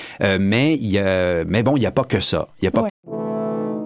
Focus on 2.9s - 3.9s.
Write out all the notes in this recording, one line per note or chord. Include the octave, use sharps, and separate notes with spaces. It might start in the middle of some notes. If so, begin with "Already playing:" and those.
D2 C3 E3 A3 E4
D#4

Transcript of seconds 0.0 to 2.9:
Euh, mais il y a, mais bon, il n'y a pas que ça. Il n'y a pas Ouais.